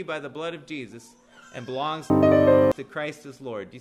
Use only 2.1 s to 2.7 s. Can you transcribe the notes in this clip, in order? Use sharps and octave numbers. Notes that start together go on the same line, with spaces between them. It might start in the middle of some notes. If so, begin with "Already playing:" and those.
Already playing: G2 D3 G3 C4 D#4
D#5
D5
C5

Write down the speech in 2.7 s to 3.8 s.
to Christ as Lord. Do you